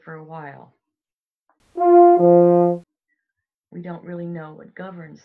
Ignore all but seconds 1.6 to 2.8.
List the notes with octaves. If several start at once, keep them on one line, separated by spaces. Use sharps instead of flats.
F4
F3